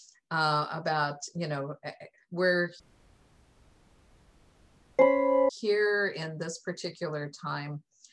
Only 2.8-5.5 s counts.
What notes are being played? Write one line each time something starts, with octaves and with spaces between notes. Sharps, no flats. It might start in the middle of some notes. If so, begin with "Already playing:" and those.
C#4 C5 B5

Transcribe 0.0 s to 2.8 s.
Uh, about you know eh, eh, we're